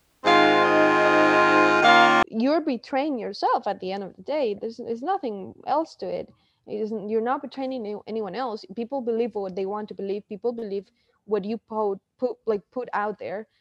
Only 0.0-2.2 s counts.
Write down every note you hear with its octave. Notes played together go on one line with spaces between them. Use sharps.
G#2 D#3 G#3 C4 F4 F5
D#5
D#5
D#3 A#3 C#4 F4 F5